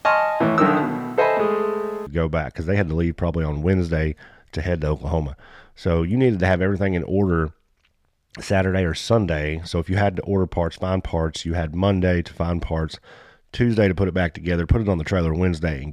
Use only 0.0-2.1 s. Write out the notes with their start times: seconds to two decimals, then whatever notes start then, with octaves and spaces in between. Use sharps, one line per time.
0.05 D#5 G#5 A5 C6 C#6 F6
0.40 A2 E3
0.58 B1 D3 D#3 D#4 A#4 E6
0.82 B2
1.18 A4 C5 D#5 E5 G#5 B5
1.37 G#3 A3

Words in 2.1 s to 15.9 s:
go back because they had to leave probably on Wednesday to head to Oklahoma. So you needed to have everything in order Saturday or Sunday. So if you had to order parts, find parts, you had Monday to find parts, Tuesday to put it back together, put it on the trailer Wednesday, and